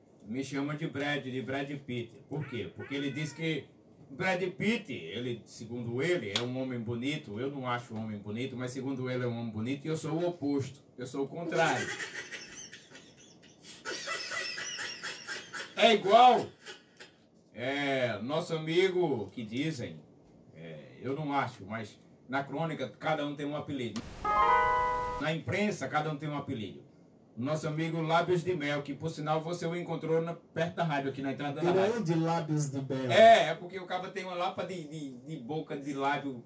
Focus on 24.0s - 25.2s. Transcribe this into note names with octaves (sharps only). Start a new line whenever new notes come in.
G#4
D#5
C6
A#4
B4